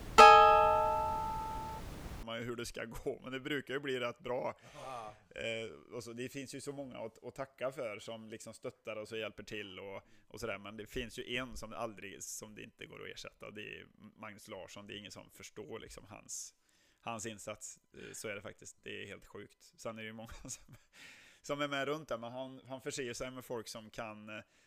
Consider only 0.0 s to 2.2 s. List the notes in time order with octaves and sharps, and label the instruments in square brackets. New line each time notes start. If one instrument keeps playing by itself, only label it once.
[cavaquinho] A4 D#5 G#5